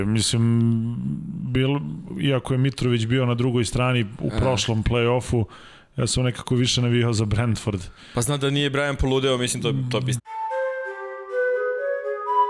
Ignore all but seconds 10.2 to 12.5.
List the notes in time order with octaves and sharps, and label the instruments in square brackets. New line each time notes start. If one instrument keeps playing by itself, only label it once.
[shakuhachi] A5
C5
G4
B4
G#4
C#5
G#4
B5